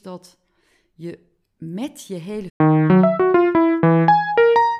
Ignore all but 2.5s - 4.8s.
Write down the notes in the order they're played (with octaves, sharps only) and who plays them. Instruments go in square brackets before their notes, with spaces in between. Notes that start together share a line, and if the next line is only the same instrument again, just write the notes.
[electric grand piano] D#3
F#3
E5
F#4
F4
E4
E3
G#5
A#4
A#5